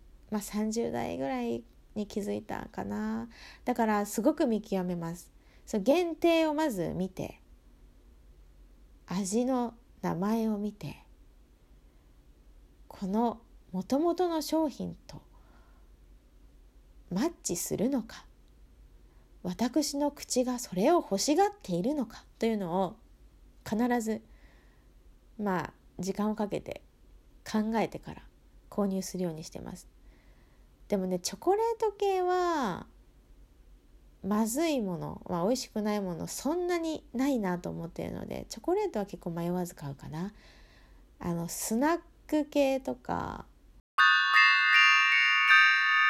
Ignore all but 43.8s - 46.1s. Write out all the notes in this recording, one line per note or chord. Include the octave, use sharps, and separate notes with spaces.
C#6 D#6 F#6 G6 A6
D#6 A6 A#6 C7 E7
A#6 D7 F7
C#7
D#6 G6 A6 D7 F7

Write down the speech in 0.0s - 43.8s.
まあ、30代ぐらい に気づいたかな。だからすごく見極めます。そ限定をまず見て味の名前を見てこのもともとの商品とマッチするのか私の口がそれを欲しがっているのかというのを必ずまあ時間をかけて考えてから購入するようにしてます。でもねチョコレート系はまずいもの、まあ、美味しくないものそんなにないなと思っているのでチョコレートは結構迷わず買うかな。あのスナック系とか